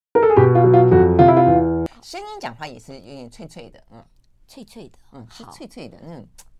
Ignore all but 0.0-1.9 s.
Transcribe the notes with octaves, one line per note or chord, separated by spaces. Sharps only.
A#4
A4
G#4
B2 G4
F4
F#3
F4
F2 F#4
C3 F4
E4
F4
E2